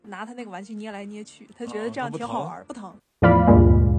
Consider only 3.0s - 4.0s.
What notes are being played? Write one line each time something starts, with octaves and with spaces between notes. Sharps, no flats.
E2 A2 F3 D5 F5 B5
D2 G2 A#2 G#3